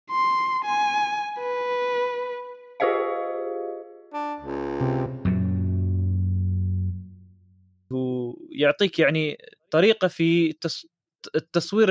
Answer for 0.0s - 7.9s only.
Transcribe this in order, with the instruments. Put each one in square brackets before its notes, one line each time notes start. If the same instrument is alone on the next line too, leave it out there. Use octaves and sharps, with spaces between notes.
[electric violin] C6
G#5
B4
[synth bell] F4 G4 G#4 C5 D#5 F5
[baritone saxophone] D4
C#2
[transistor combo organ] C3
[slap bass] F#2 A#2 F#3